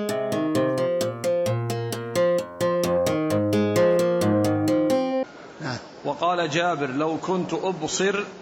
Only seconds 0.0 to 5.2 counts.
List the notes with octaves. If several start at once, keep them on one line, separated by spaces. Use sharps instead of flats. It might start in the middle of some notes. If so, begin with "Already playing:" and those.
Already playing: G#3
C3
D#3
C3
F3
A#2
F3
A#2
A#3
A#2
F3
F2
F3
F2
D#3
G#2
G#3
F3
A#3
G#2
D#3
F3
C4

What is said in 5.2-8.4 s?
نعم. وقال جابر لو كنت أبصر